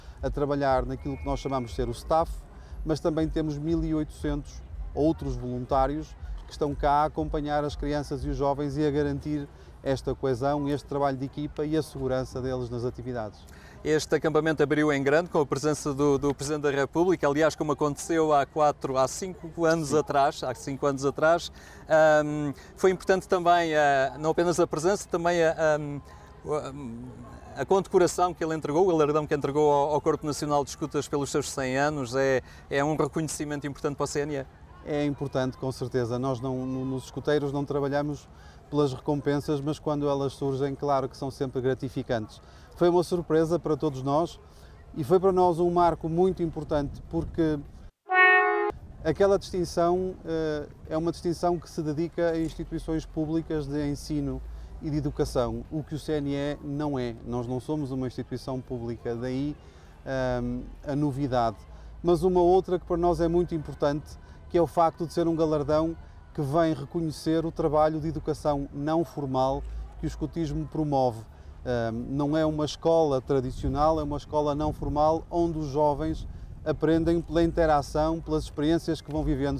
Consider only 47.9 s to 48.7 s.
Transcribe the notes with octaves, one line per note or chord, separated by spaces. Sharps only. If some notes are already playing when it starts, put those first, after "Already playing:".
F4 F#4 G#4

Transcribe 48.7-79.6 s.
aquela distinção uh, é uma distinção que se dedica a instituições públicas de ensino e de educação, o que o CNE não é. Nós não somos uma instituição pública, daí eh, a novidade. Mas uma outra que para nós é muito importante, que é o facto de ser um galardão que vem reconhecer o trabalho de educação não formal que o escotismo promove não é uma escola tradicional, é uma escola não formal onde os jovens aprendem pela interação, pelas experiências que vão vivendo.